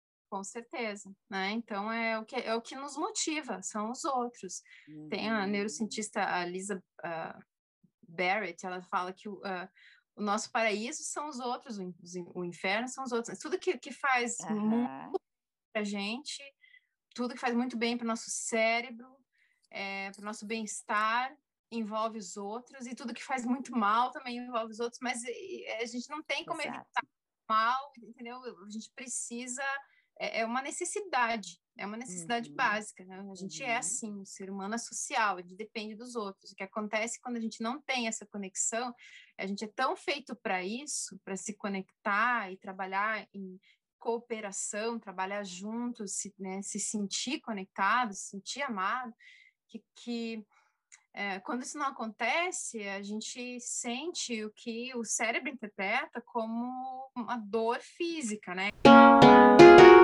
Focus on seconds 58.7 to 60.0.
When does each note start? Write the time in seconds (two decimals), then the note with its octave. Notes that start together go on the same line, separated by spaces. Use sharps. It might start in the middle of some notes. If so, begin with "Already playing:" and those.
58.85 A#3 C#4
59.22 G#3 B3
59.59 F4 G#4
59.78 F#4 A#4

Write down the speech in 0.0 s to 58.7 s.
Com certeza, né? Então é o que é o que nos motiva, são os outros. Uhum. Tem a uhum. neurocientista a Lisa uh, Barrett, ela fala que uh, o nosso paraíso são os outros, o, o inferno são os outros. Tudo que, que faz uhum. muito para a gente, tudo que faz muito bem para o nosso cérebro, é, para o nosso bem-estar, envolve os outros, e tudo que faz muito mal também envolve os outros, mas a gente não tem como Exato. evitar mal, entendeu? A gente precisa é, é uma necessidade, é uma necessidade uhum. básica. Né? A gente é uhum. é assim, um ser humano é social, a gente depende dos outros. O que acontece quando a gente não tem essa conexão, a gente é tão feito para isso, para se conectar e trabalhar em cooperação, trabalhar juntos, se, né, se sentir conectado, se sentir amado, que, que é, quando isso não acontece, a gente sente o que o cérebro interpreta como uma dor física, né?